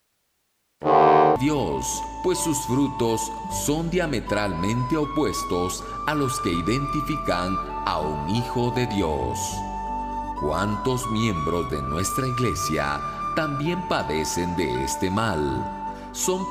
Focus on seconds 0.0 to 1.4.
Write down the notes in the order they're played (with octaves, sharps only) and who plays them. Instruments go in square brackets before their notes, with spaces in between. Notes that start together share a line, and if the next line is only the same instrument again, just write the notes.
[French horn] D#2 [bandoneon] D3 D#3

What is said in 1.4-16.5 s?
Dios, pues sus frutos son diametralmente opuestos a los que identifican a un hijo de Dios. ¿Cuántos miembros de nuestra iglesia también padecen de este mal? Son